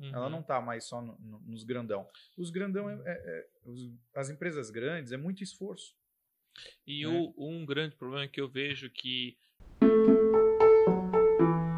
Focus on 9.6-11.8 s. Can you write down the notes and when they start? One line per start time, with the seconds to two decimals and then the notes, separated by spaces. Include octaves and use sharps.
9.82 A3
10.08 A3
10.34 A4
10.60 A4
10.87 F#3
11.13 A4
11.39 E3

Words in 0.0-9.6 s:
Uhum. Ela não está mais só no, no, nos grandão. Os grandão, é, é, é, os, as empresas grandes, é muito esforço. E né? o, um grande problema que eu vejo que